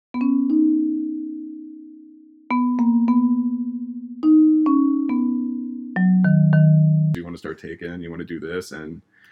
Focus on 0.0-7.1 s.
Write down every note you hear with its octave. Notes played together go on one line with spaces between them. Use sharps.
B3
C#4
D#4
B3
A#3
B3
D#4
C#4
B3
F#3
D#3
D#3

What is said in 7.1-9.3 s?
you want to start taking. You want to do this. And